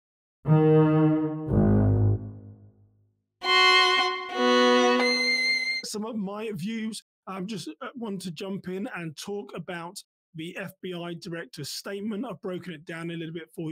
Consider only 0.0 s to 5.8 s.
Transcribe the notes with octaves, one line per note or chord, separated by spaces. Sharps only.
D#3
G#1
F#4 C6
B3 F#4
C7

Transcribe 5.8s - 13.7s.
some of my views. I just uh, want to jump in and talk about the FBI director's statement. I've broken it down a little bit for